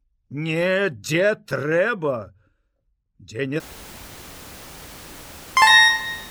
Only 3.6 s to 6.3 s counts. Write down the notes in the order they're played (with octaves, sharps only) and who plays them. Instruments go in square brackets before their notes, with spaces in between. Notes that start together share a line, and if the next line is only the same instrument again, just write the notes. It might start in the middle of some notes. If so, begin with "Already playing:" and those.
[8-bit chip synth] C6
A5
A#6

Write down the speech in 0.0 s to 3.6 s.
не дзе трэба дзе не